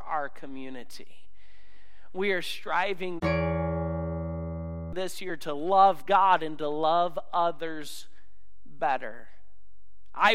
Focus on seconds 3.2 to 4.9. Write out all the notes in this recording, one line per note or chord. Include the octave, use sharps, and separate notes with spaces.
E2 G#4 C#5 C#6 D7